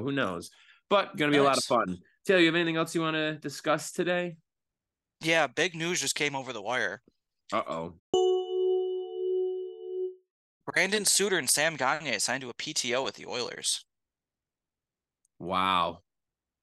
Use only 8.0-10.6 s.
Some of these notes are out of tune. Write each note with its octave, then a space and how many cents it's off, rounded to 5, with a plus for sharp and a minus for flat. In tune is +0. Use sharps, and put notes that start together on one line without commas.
F#4 +0 A4 +0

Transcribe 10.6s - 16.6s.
Brandon Sutter and Sam Gagner signed to a PTO with the Oilers. Wow.